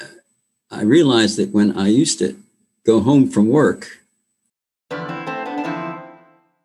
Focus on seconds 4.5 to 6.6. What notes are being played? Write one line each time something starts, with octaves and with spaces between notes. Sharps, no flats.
E2 D3 F3 B4 D5
C4 E4
A3 C4
B3 D4
D4
E2 D3 F3 C4 E4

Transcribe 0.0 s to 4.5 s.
I realized that when I used to go home from work,